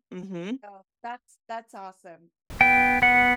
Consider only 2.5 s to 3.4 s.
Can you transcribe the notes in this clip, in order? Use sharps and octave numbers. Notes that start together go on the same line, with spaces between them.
B3 G5
B3 F#5